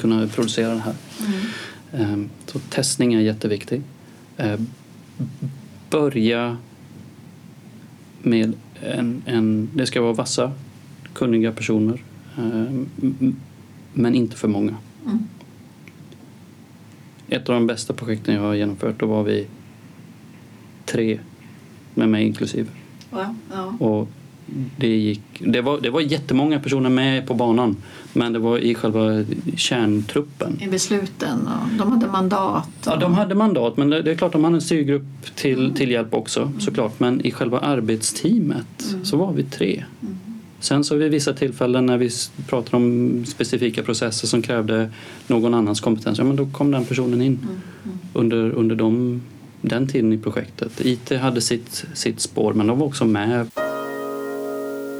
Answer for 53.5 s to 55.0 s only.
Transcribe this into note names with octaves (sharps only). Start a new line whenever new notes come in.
C#3 A#3 F4 G#4 D#5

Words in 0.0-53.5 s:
kunna producera det här. Eh, Så testning är jätteviktig. Eh, Börja med en, en, det ska vara vassa, kunniga personer. eh, m- m- Men inte för många. Mm. Ett av de bästa projekten jag har genomfört, då var vi tre med mig inklusive. Ja, ja. Och det, gick, det, var, det var jättemånga personer med på banan men det var i själva kärntruppen. I besluten och de hade mandat. Och, Ja, de hade mandat men det, det är klart de hade en styrgrupp till, till hjälp också såklart. Men i själva arbetsteamet så var vi tre. Sen så vid vissa tillfällen när vi pratade om specifika processer som krävde någon annans kompetens, ja men då kom den personen in under, under de, den tiden i projektet. IT hade sitt, sitt spår men de var också med